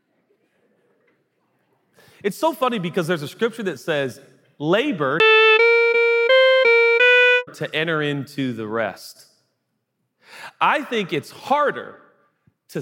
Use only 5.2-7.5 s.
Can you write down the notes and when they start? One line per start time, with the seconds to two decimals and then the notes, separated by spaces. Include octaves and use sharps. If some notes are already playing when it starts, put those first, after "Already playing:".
Already playing: A4
5.59 A#4
5.94 A#4
6.29 C5
6.64 A#4
7.00 B4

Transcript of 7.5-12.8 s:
to enter into the rest. I think it's harder to